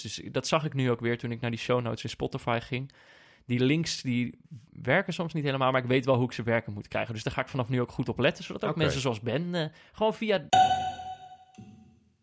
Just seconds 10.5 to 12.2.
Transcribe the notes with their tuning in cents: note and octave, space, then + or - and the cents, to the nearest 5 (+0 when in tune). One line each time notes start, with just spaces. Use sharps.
F#5 +20